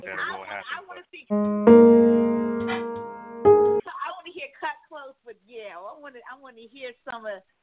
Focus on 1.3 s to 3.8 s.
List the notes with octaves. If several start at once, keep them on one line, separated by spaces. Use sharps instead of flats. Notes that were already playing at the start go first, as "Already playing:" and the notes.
Already playing: G#3
A#3
G#4